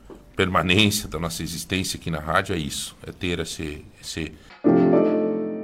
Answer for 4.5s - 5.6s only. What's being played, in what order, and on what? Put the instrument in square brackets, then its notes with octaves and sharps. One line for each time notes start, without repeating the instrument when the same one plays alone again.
[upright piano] C3 F3 A3 D4
A3 D#4 A4 D5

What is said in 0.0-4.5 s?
permanência, da nossa existência aqui na rádio é isso, é ter esse, esse,